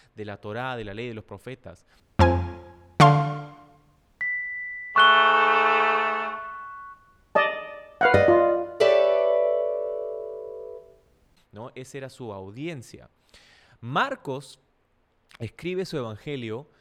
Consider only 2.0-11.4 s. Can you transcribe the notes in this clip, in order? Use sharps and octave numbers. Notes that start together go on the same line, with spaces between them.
F2 F3 G#5
D3 F5 C6
B6
G#2 A3 C#6 F#6 G7
D5 D#5 A5
B4 F5 F#5
D5 D#5
F4
G4 A4 B4 C#5 D5 E5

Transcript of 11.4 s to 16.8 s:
¿no? Esa era su audiencia. Marcos escribe su evangelio